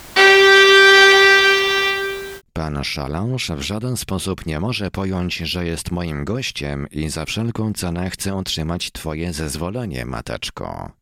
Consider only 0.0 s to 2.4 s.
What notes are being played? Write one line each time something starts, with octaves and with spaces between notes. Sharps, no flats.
G4 G5